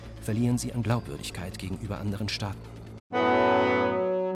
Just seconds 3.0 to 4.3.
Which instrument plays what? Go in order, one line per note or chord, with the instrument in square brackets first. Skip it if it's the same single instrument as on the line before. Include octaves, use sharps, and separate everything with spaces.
[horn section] F#2 A2 B3 [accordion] F#3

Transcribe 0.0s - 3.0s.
verlieren sie an Glaubwürdigkeit gegenüber anderen Staaten